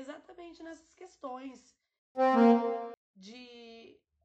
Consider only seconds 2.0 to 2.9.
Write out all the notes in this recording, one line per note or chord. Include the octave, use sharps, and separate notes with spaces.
C4
A#3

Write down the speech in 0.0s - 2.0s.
exatamente nessas questões